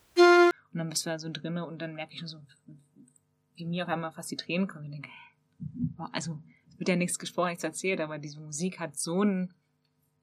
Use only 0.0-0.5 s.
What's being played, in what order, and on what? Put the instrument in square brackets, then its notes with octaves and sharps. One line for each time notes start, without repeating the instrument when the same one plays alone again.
[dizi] F4